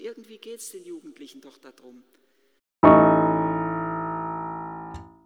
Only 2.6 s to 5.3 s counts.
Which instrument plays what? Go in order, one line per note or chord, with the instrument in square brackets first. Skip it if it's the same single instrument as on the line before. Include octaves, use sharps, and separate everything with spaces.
[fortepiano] A1 D#4 C#6